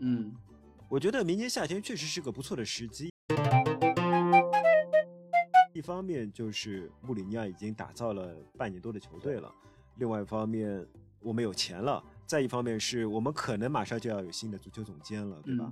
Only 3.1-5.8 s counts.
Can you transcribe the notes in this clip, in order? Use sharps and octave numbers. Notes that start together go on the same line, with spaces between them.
D#3
D3
C#3
C3 G5
D#3
E3 G5
F3
G#5
G5
G#5
E5
D#5
D#5
F5
F#5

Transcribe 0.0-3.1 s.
嗯，我觉得明年夏天确实是个不错的时机。